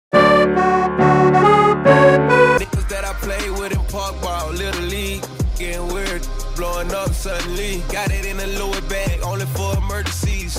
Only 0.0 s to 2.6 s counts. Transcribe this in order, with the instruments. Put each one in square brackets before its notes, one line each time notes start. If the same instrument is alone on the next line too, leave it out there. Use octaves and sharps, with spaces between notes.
[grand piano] D2 D3 F#3 [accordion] D5
[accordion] F#4
[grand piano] D2 D3 F#3 [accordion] F#4
[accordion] F#4
G#4
[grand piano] D2 D3 A3 C#4 F#4 [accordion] C#5
[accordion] B4